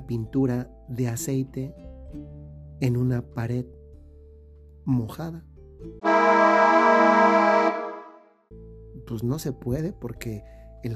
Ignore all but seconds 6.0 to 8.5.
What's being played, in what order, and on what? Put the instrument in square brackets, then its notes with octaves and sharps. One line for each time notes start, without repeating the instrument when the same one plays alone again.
[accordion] G#3 A#3 E4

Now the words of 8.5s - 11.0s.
pues no se puede porque el